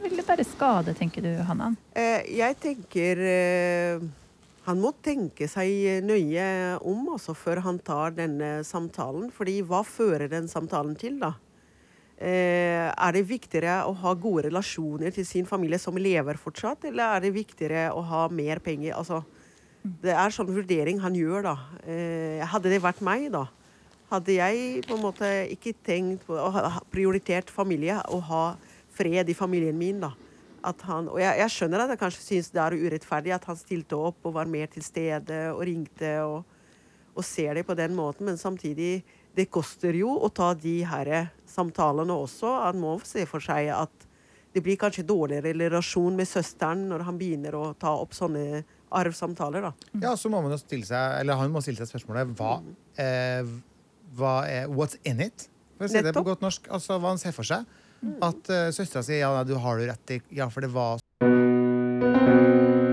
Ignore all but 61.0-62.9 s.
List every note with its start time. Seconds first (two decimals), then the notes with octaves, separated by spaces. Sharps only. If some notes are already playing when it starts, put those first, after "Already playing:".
61.21 B2 B3
62.01 B3
62.14 C4
62.26 B2 B3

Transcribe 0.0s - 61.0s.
Vil det bare skade, tenker du, Hannan? Eh, jeg tenker eh, han må tenke seg nøye om også før han tar denne samtalen. fordi hva fører den samtalen til, da? Eh, er det viktigere å ha gode relasjoner til sin familie som lever fortsatt, eller er det viktigere å ha mer penger? Altså, det er sånn vurdering han gjør, da. Eh, hadde det vært meg, da, hadde jeg på en måte ikke tenkt på ha prioritert familie og ha fred i familien min, da. Han, og jeg, jeg skjønner at jeg kanskje syns det er urettferdig at han stilte opp og var mer til stede og ringte og, og ser det på den måten, men samtidig det koster jo å ta de her samtalene også. Han må se for seg at det blir kanskje dårligere relasjon med søsteren når han begynner å ta opp sånne arvsamtaler. da. Ja, så må man jo stille seg, eller han må stille seg spørsmålet hva, eh, hva er What's in it? For å si det på godt norsk. Altså hva han ser for seg. At uh, søstera sier ja, nei, du har det rett i Ja, for det var